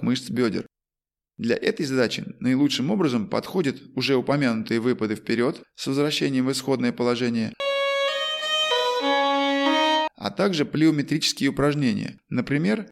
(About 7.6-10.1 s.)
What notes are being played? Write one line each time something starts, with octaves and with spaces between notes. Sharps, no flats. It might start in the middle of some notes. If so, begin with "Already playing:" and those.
Already playing: C#5
D#5
D#5
B4
C#4
D#4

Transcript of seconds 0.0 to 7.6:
мышц бедер. Для этой задачи наилучшим образом подходят уже упомянутые выпады вперед с возвращением в исходное положение,